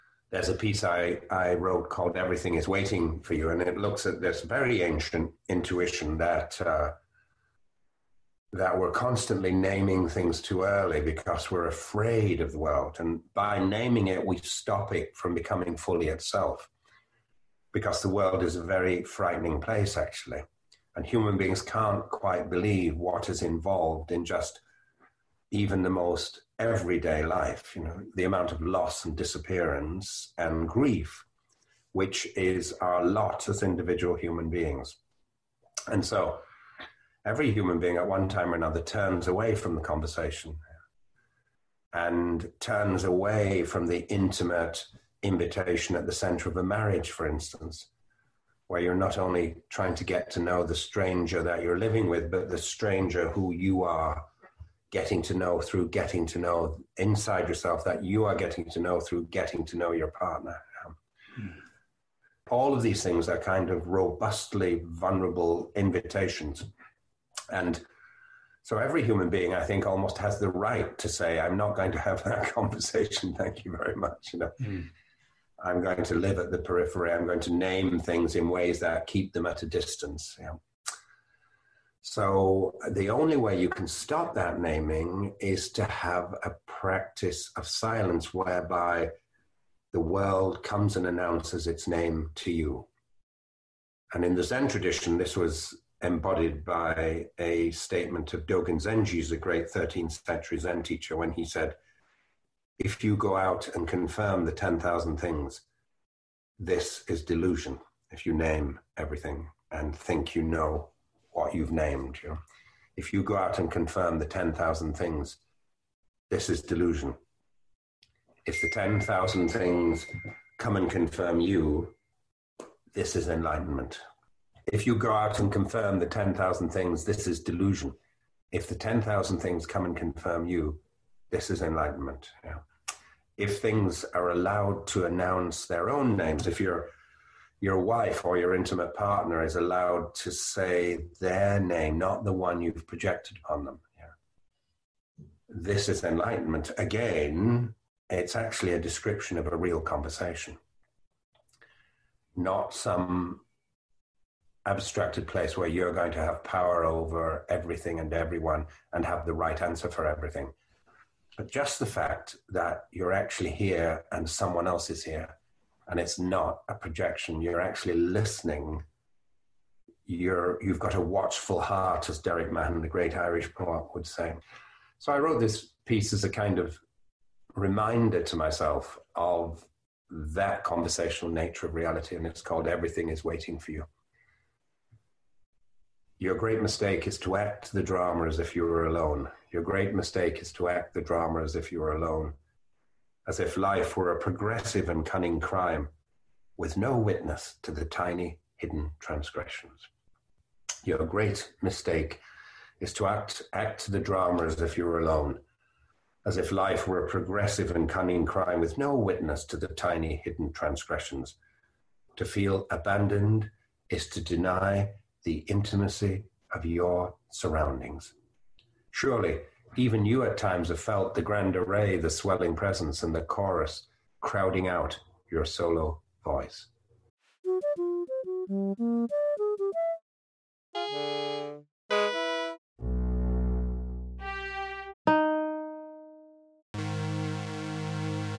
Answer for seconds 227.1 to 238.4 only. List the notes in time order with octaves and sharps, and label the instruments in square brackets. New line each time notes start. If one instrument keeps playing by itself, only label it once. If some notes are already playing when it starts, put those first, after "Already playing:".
[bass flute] F#4
D5
F4
C5
F#4
G3
A#3
D5
G#4
G4
E5
[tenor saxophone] F4 [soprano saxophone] G#4
[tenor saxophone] D3
[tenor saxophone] G#3 [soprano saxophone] B4
[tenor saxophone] E4
[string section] B1
G4
[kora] D#4
[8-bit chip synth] G#2 D#3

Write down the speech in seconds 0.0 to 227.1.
there's a piece I, I wrote called Everything is Waiting for You, and it looks at this very ancient intuition that uh, that we're constantly naming things too early because we're afraid of the world. And by naming it, we stop it from becoming fully itself. Because the world is a very frightening place, actually. And human beings can't quite believe what is involved in just even the most everyday life, you know, the amount of loss and disappearance and grief, which is our lot as individual human beings. And so every human being at one time or another turns away from the conversation and turns away from the intimate invitation at the center of a marriage, for instance, where you're not only trying to get to know the stranger that you're living with, but the stranger who you are getting to know through getting to know inside yourself that you are getting to know through getting to know your partner. Um, mm. All of these things are kind of robustly vulnerable invitations. And so every human being, I think, almost has the right to say, I'm not going to have that conversation. Thank you very much. You know, mm. I'm going to live at the periphery. I'm going to name things in ways that keep them at a distance. Know? So the only way you can stop that naming is to have a practice of silence whereby the world comes and announces its name to you. And in the Zen tradition, this was embodied by a statement of Dogen Zenji, the great 13th century Zen teacher, when he said, If you go out and confirm the 10,000 things, this is delusion. If you name everything and think you know what you've named. You know? If you go out and confirm the 10,000 things, this is delusion. If the 10,000 things come and confirm you, this is enlightenment. If you go out and confirm the 10,000 things, this is delusion. If the 10,000 things come and confirm you, this is enlightenment. Yeah. If things are allowed to announce their own names, if you're your wife or your intimate partner is allowed to say their name, not the one you've projected upon them. Yeah. This is enlightenment. Again, it's actually a description of a real conversation, not some abstracted place where you're going to have power over everything and everyone and have the right answer for everything. But just the fact that you're actually here and someone else is here and it's not a projection. You're actually listening. You're, you've got a watchful heart, as Derek Mahon, the great Irish poet, would say. So I wrote this piece as a kind of reminder to myself of that conversational nature of reality, and it's called Everything is Waiting for You. Your great mistake is to act the drama as if you were alone. Your great mistake is to act the drama as if you were alone as if life were a progressive and cunning crime with no witness to the tiny hidden transgressions. Your great mistake is to act, act the drama as if you were alone, as if life were a progressive and cunning crime with no witness to the tiny hidden transgressions. To feel abandoned is to deny the intimacy of your surroundings. Surely, even you at times have felt the grand array, the swelling presence, and the chorus crowding out your solo voice.